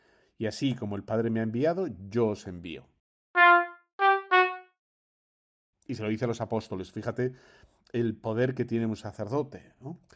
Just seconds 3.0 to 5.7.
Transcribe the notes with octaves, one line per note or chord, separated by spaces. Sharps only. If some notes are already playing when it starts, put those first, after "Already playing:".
F4
G4
F#4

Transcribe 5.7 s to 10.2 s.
Y se lo dice a los apóstoles, fíjate el poder que tiene un sacerdote, ¿no?